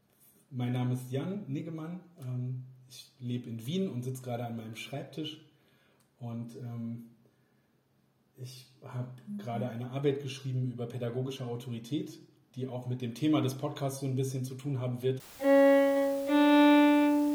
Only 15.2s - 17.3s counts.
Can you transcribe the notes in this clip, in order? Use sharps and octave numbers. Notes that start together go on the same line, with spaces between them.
C#4
D4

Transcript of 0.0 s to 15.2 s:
mein Name ist Jan Niggemann. Ähm, ich lebe in Wien und sitze gerade an meinem Schreibtisch. Und ähm, ich habe gerade eine Arbeit geschrieben über pädagogische Autorität, die auch mit dem Thema des Podcasts so ein bisschen zu tun haben wird.